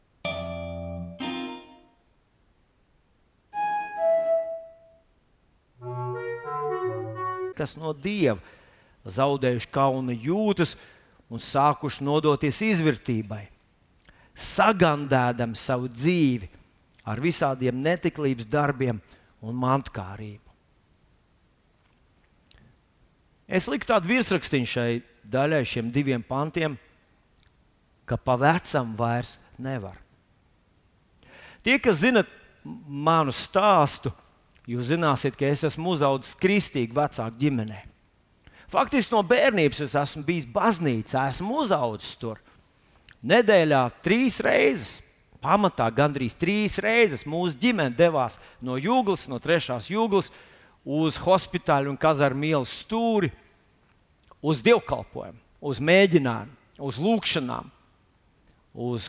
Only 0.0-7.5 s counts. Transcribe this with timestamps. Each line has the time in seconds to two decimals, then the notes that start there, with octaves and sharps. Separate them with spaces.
0.25 F2 D5 E5
1.20 C4 D#4 F4 A#4
3.54 G#5
3.97 E5
5.78 B2
6.14 A#4
6.41 D3
6.70 F#4
6.86 A2
7.14 F#4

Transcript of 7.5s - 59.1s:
kas no Dieva zaudējuši kauna jūtas un sākuši nodoties izvērtībai, sagandēdami savu dzīvi ar visādiem netiklības darbiem un mantkārību. Es liku tādu virsrakstīnu šai daļai, šiem diviem pantiem, ka pa vecam vairs nevar. Tie, kas zinat manu stāstu, jūs zināsiet, ka es esmu uzaugusi kristīgi vecāku ģimenei. Faktiski no bērnības es esmu bijis baznīcā, esmu uzaugusi tur. Nedēļā trīs reizes, pamatā gandrīz trīs reizes mūsu ģimene devās no jūglas, no trešās jūglas uz hospitāļu un kazarmu ielas stūri, uz dievkalpojumu, uz mēģinājumu, uz lūgšanām. uz